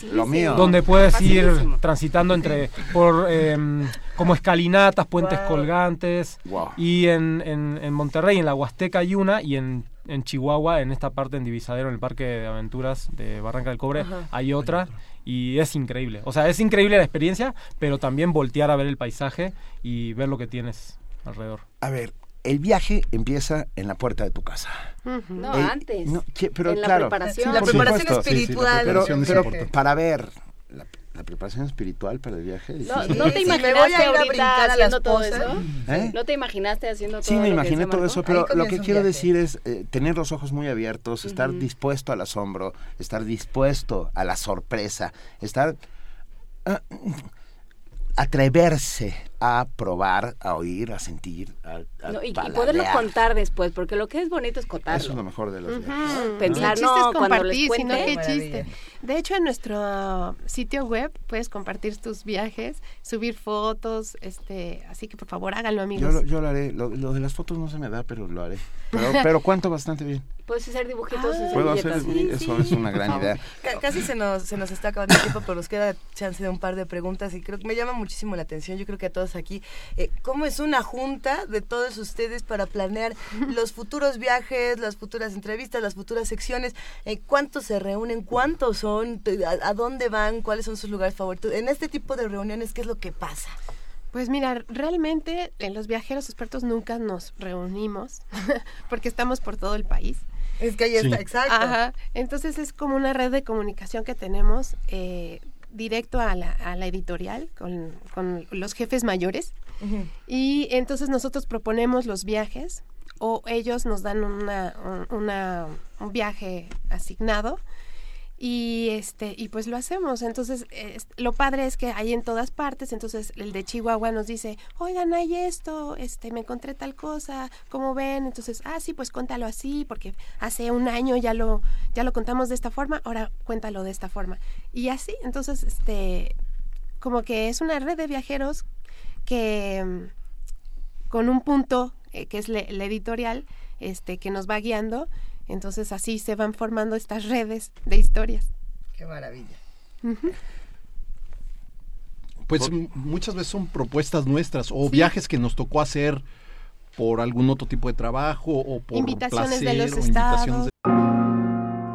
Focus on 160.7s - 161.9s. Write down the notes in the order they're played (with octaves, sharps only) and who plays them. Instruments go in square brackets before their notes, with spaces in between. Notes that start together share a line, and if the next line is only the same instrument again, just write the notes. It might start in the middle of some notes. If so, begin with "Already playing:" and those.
[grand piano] A#2 F#3 C4 F4 D#6